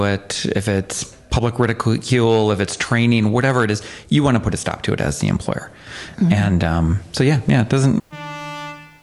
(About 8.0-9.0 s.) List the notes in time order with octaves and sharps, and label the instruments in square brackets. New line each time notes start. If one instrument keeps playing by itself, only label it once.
[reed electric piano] D#3 [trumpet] D4